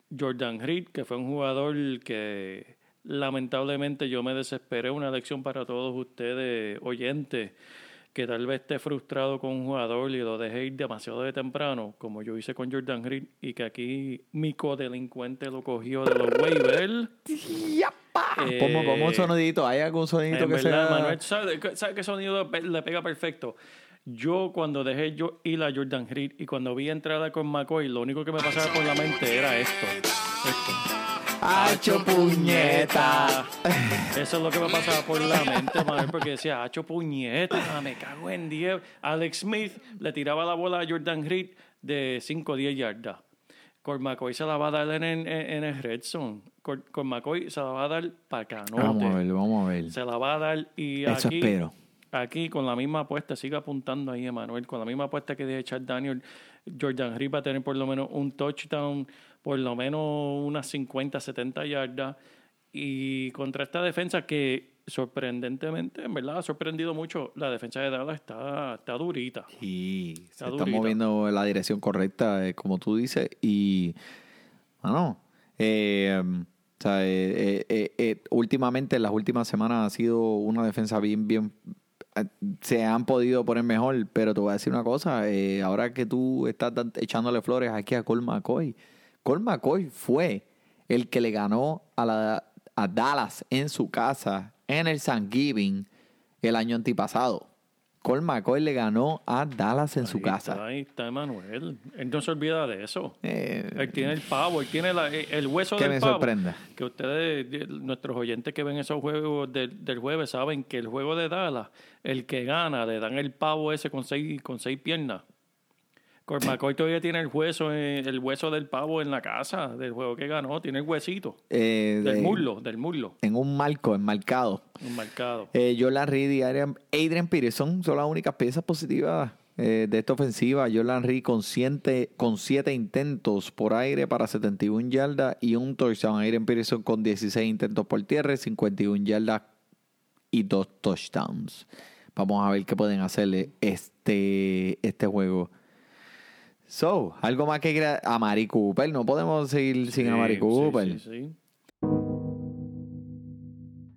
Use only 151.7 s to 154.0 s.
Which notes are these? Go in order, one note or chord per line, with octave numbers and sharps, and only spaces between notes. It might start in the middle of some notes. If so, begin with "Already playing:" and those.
D2 G#2 D#3 B3